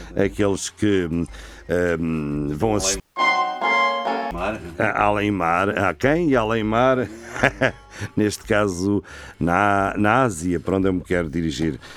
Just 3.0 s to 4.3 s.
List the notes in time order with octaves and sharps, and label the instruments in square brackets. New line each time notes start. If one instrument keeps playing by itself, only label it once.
[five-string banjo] F#3 C4 D#4 F#4 [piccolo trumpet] C6
[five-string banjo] A#3 C#4 A4 [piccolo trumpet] C6
[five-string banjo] A#3 C#4 A4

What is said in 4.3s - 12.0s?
Mar. a- Além mar, a quem? E além mar, neste caso na, na Ásia, para onde eu me quero dirigir.